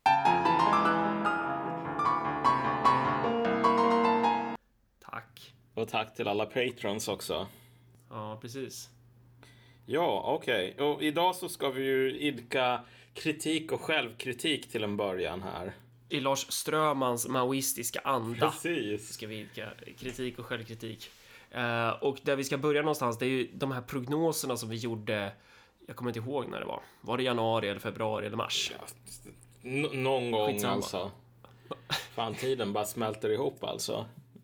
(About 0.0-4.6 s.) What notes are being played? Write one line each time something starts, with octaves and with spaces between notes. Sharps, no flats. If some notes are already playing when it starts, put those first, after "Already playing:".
C#3 G5 A5
F2 G#5 A#5
E3 A5 B5
A#5 C6
G#3
D6 E6
E3 E6 F#6
G#3
G#3 D#6 F6
C#3
E3
D2
D6
D2 B5 C#6
D2
C3 B5 C#6
D2
C3 B5 C#6
D2
A#3
C2
A#3 B5 C#6
A#5 C6
A#3
A#5 C6
C2 A5 B5
A#3 G#5 A#5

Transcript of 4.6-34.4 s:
Tack. Och tack till alla patrons också. Ja, precis. Ja, okej. Okay. Och idag så ska vi ju idka kritik och självkritik till en början här. I Lars Strömans maoistiska anda. Precis. Ska vi idka kritik och självkritik. Uh, och där vi ska börja någonstans, det är ju de här prognoserna som vi gjorde. Jag kommer inte ihåg när det var. Var det januari eller februari eller mars? Ja, någon gång Skitsamma. alltså. Fan, tiden bara smälter ihop alltså.